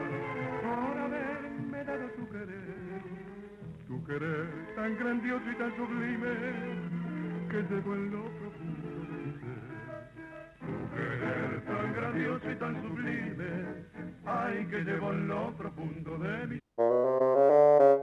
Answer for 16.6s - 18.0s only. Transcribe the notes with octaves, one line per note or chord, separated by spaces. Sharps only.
A#2
B2
C3
C3
C#3
D3
C#3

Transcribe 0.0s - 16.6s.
por haberme dado tu querer. Tu querer tan grandioso y tan sublime que llegó en lo profundo de mi ser. Tu querer tan grandioso y tan sublime, ay que llevó en lo profundo de mi